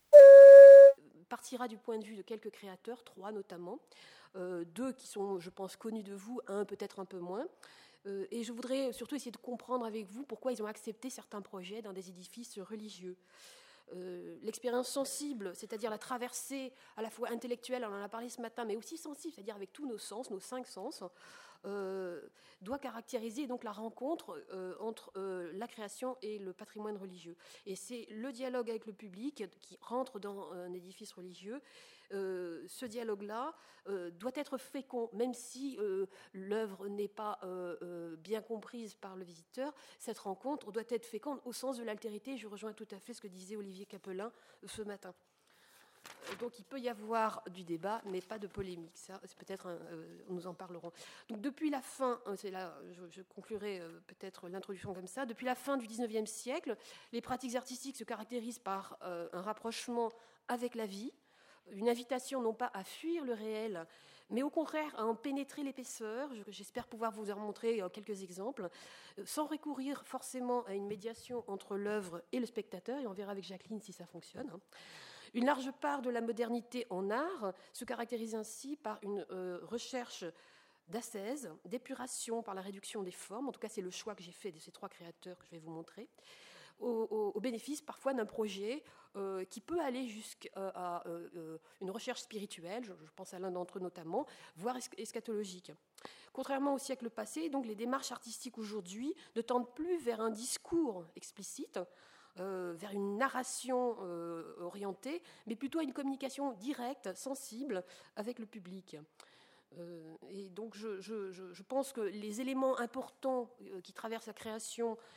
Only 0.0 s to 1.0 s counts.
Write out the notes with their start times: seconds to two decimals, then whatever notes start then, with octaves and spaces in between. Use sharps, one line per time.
0.13 D5
0.19 C#5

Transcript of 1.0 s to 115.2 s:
partira du point de vue de quelques créateurs, trois notamment, euh, deux qui sont, je pense, connus de vous, un peut-être un peu moins. Et je voudrais surtout essayer de comprendre avec vous pourquoi ils ont accepté certains projets dans des édifices religieux. Euh, l'expérience sensible, c'est-à-dire la traversée à la fois intellectuelle, on en a parlé ce matin, mais aussi sensible, c'est-à-dire avec tous nos sens, nos cinq sens, euh, doit caractériser donc la rencontre euh, entre la création et le patrimoine religieux. Et c'est le dialogue avec le public qui rentre dans un édifice religieux. ce dialogue-là doit être fécond, même si l'œuvre n'est pas bien comprise par le visiteur. Cette rencontre doit être féconde au sens de l'altérité. Je rejoins tout à fait ce que disait Olivier Capelin ce matin. Euh, donc il peut y avoir du débat, mais pas de polémique. Ça, c'est peut-être, euh, nous en parlerons. Donc depuis la fin, euh, c'est là, je, conclurai peut-être l'introduction comme ça. Depuis la fin du XIXe siècle, les pratiques artistiques se caractérisent par un rapprochement avec la vie, une invitation non pas à fuir le réel, mais au contraire à en pénétrer l'épaisseur. J'espère pouvoir vous en montrer euh, quelques exemples, euh, sans recourir forcément à une médiation entre l'œuvre et le spectateur, et on verra avec Jacqueline si ça fonctionne. Hein. Une large part de la modernité en art se caractérise ainsi par une euh, recherche d'ascèse, d'épuration par la réduction des formes, en tout cas c'est le choix que j'ai fait de ces trois créateurs que je vais vous montrer, au, bénéfice parfois d'un projet euh, qui peut aller jusqu'à euh, euh, une recherche spirituelle, je, pense à l'un d'entre eux notamment, voire eschatologique. Contrairement au siècle passé, donc les démarches artistiques aujourd'hui ne tendent plus vers un discours explicite, vers une narration orientée, mais plutôt à une communication directe, sensible avec le public. Euh, et donc je, pense que les éléments importants euh, qui traversent la création